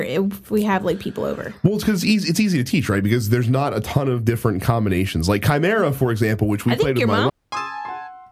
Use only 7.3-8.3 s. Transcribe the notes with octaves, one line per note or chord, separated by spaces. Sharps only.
G#5 A5 C6 D#6 E6
F#5 C6